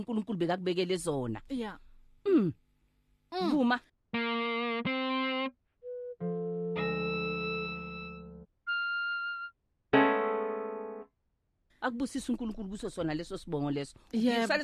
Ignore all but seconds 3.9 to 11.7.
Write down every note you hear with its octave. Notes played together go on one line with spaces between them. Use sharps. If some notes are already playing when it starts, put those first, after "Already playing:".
A#3
C4
B4
F3 A4
D2 G#3 E6 A#6
F6
G#3 A3 B3 C#4 A4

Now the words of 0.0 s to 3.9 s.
uNkulunkulu bekakubekele zona. Yeah. Vuma